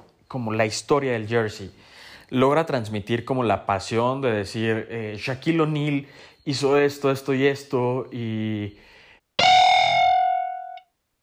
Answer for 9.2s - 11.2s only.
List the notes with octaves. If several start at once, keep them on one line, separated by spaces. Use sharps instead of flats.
F5 F#5